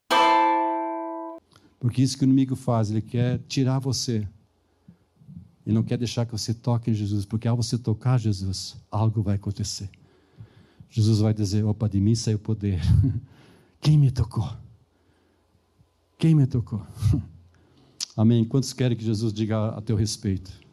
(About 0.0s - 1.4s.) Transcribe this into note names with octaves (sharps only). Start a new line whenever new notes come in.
E4 C5 A5 D6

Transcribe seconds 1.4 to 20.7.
Porque isso que o inimigo faz, ele quer tirar você. Ele não quer deixar que você toque em Jesus, porque ao você tocar Jesus, algo vai acontecer. Jesus vai dizer: opa, de mim saiu poder. Quem me tocou? Quem me tocou? Amém. Quantos querem que Jesus diga a teu respeito?